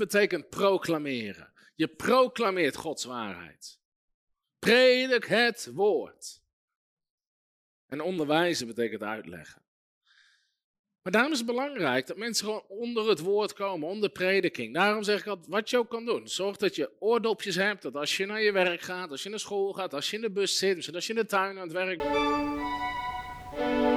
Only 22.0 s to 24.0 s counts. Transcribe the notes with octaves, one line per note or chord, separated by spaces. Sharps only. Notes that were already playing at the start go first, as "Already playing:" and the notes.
Already playing: D4 A4
A5 D6
F#5 B5
B3 D4 A4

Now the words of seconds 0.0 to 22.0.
betekent proclameren. Je proclameert Gods waarheid. Predik het woord. En onderwijzen betekent uitleggen. Maar daarom is het belangrijk dat mensen gewoon onder het woord komen, onder prediking. Daarom zeg ik altijd, wat je ook kan doen. Zorg dat je oordopjes hebt, dat als je naar je werk gaat, als je naar school gaat, als je in de bus zit, als je in de tuin aan het werk